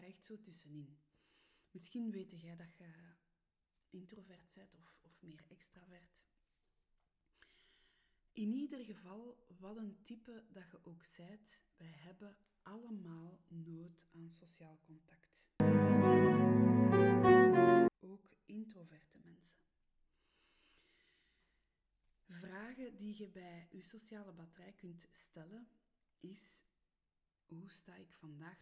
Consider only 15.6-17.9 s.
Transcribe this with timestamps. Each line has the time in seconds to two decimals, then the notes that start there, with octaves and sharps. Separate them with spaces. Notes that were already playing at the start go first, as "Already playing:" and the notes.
Already playing: G#2 D#3 G3 B3
16.02 F#4
16.32 A2 F#3 B3
16.92 G4
17.22 F#4
17.52 C#3 F#3 A#3 F4